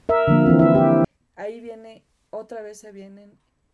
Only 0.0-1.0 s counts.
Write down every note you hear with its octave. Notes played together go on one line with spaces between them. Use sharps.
A#4 E5
D3 F3 A#3
E3 C4
E4 E5
E4 G4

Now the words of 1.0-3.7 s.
ahí viene, otra vez se vienen